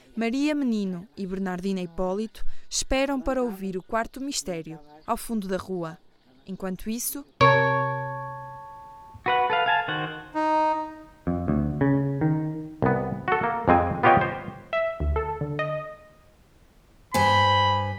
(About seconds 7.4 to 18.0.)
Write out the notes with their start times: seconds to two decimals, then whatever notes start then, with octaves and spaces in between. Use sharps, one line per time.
7.41 C3 A#4 C#5 A5 C#6 G#6
9.26 F#4 B4 F#5
9.50 A4 B4 F5
9.66 F5 G#5 A5
9.88 D#3 F#4 C5 F#5
10.35 D#4
11.27 F2
11.48 D2
11.81 C#3
12.21 D#3
12.82 C2 B3
13.28 F#4 A4
13.43 A#3
13.68 F2 G#3 C4 G#5
14.03 B3 F4 G4 C#5 D#5 G5
14.21 C5
14.73 E5
15.00 D2
15.16 A4
15.41 D3
15.59 D#5
17.14 G2 C5 G#5 B5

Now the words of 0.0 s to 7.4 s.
Maria Menino e Bernardina Hipólito esperam para ouvir o quarto mistério, ao fundo da rua. Enquanto isso,